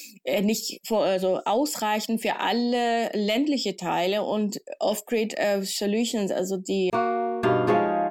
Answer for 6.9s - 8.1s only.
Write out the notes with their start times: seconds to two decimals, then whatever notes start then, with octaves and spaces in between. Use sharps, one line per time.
6.93 A#3 F#4
7.43 G2 B2 D#4 F5
7.67 F3 G#3 C#5 F5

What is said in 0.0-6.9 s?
äh, nicht vor, also ausreichend für alle ländliche Teile und Off-Grid äh, Solutions, also die